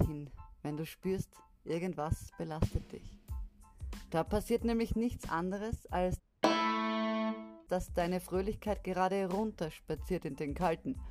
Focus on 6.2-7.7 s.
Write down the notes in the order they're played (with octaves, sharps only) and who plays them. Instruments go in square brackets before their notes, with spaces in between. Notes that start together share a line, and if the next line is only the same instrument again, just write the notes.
[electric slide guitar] A3 [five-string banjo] E4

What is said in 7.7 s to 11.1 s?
dass deine Fröhlichkeit gerade runterspaziert in den kalten,